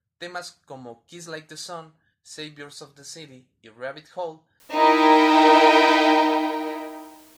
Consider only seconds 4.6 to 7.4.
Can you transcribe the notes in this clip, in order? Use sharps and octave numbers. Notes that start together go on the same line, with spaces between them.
D#4 E4 A#4 G5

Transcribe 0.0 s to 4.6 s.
Temas como Kiss Like the Sun, Saviors of the City y Rabbit Hole